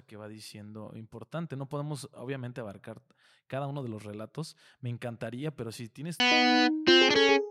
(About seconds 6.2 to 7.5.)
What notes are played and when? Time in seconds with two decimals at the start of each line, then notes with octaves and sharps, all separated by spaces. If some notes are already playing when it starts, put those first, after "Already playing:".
Already playing: B3
6.32 D#4
6.87 C4 F4
7.01 G#4
7.10 D4
7.15 C#4 A4
7.29 G#4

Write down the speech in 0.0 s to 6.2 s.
que va diciendo importante. No podemos obviamente abarcar cada uno de los relatos. Me encantaría, pero si tienes